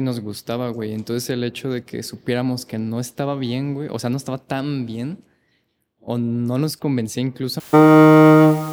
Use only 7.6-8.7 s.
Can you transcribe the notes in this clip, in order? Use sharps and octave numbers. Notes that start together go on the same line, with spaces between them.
D#3